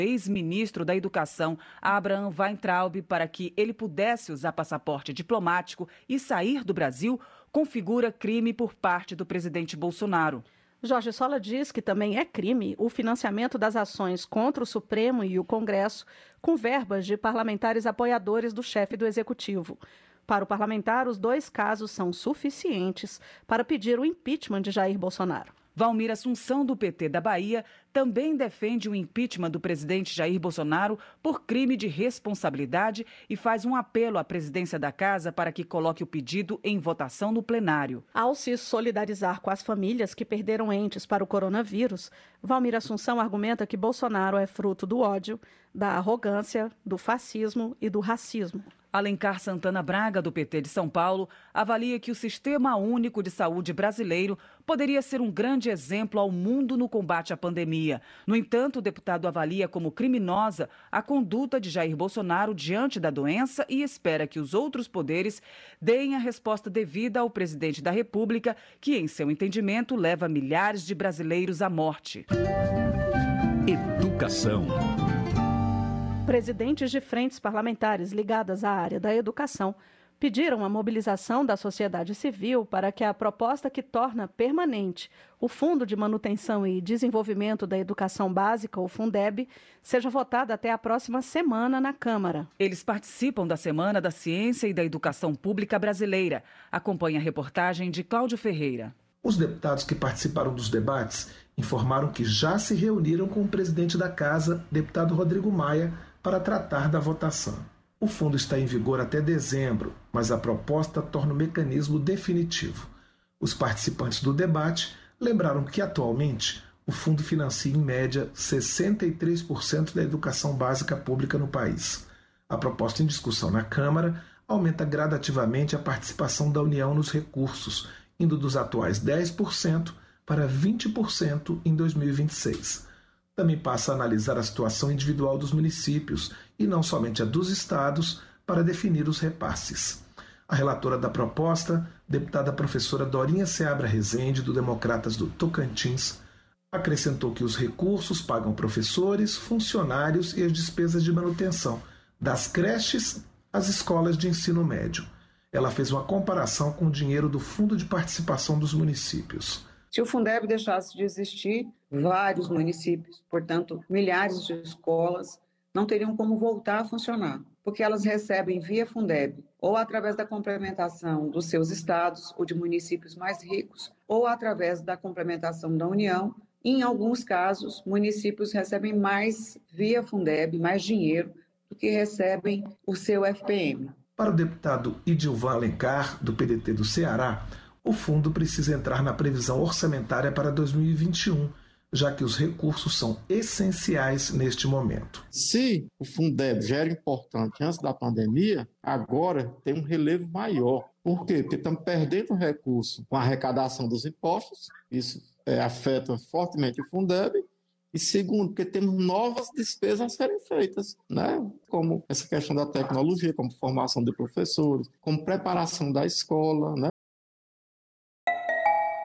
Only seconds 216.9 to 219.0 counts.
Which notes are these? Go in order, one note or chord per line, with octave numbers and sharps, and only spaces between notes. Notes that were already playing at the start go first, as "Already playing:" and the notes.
F5
E5
G#5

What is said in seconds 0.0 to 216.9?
ex-ministro da Educação, Abraham Weintraub para que ele pudesse usar passaporte diplomático e sair do Brasil configura crime por parte do presidente Bolsonaro. Jorge Sola diz que também é crime o financiamento das ações contra o Supremo e o Congresso com verbas de parlamentares apoiadores do chefe do Executivo. Para o parlamentar, os dois casos são suficientes para pedir o impeachment de Jair Bolsonaro. Valmir Assunção, do PT da Bahia, também defende o impeachment do presidente Jair Bolsonaro por crime de responsabilidade e faz um apelo à presidência da Casa para que coloque o pedido em votação no plenário. Ao se solidarizar com as famílias que perderam entes para o coronavírus, Valmir Assunção argumenta que Bolsonaro é fruto do ódio, da arrogância, do fascismo e do racismo. Alencar Santana Braga, do PT de São Paulo, avalia que o Sistema Único de Saúde brasileiro poderia ser um grande exemplo ao mundo no combate à pandemia. No entanto, o deputado avalia como criminosa a conduta de Jair Bolsonaro diante da doença e espera que os outros poderes deem a resposta devida ao presidente da República, que, em seu entendimento, leva milhares de brasileiros à morte. Educação. Presidentes de frentes parlamentares ligadas à área da educação pediram a mobilização da sociedade civil para que a proposta que torna permanente o Fundo de Manutenção e Desenvolvimento da Educação Básica, o Fundeb, seja votada até a próxima semana na Câmara. Eles participam da Semana da Ciência e da Educação Pública Brasileira. Acompanhe a reportagem de Cláudio Ferreira. Os deputados que participaram dos debates informaram que já se reuniram com o presidente da Casa, deputado Rodrigo Maia, para tratar da votação. O fundo está em vigor até dezembro, mas a proposta torna o mecanismo definitivo. Os participantes do debate lembraram que, atualmente, o fundo financia em média 63% da educação básica pública no país. A proposta em discussão na Câmara aumenta gradativamente a participação da União nos recursos, indo dos atuais 10% para 20% em 2026 também passa a analisar a situação individual dos municípios e não somente a dos estados para definir os repasses. A relatora da proposta, deputada professora Dorinha Seabra Rezende, do Democratas do Tocantins, acrescentou que os recursos pagam professores, funcionários e as despesas de manutenção, das creches às escolas de ensino médio. Ela fez uma comparação com o dinheiro do Fundo de Participação dos Municípios. Se o Fundeb deixasse de existir, vários municípios, portanto, milhares de escolas, não teriam como voltar a funcionar, porque elas recebem via Fundeb, ou através da complementação dos seus estados ou de municípios mais ricos, ou através da complementação da União. Em alguns casos, municípios recebem mais via Fundeb, mais dinheiro, do que recebem o seu FPM. Para o deputado Idilvan Alencar, do PDT do Ceará, o fundo precisa entrar na previsão orçamentária para 2021, já que os recursos são essenciais neste momento. Se o Fundeb já era importante antes da pandemia, agora tem um relevo maior. Por quê? Porque estamos perdendo recurso com a arrecadação dos impostos, isso é, afeta fortemente o Fundeb, e segundo, porque temos novas despesas a serem feitas, né? Como essa questão da tecnologia, como formação de professores, como preparação da escola, né?